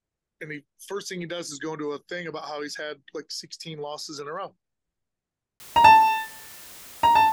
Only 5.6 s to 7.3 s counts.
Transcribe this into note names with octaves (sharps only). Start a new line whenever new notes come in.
A#5
A5
A#5
A5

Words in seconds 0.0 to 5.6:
and the first thing he does is go into a thing about how he's had like 16 losses in a row. And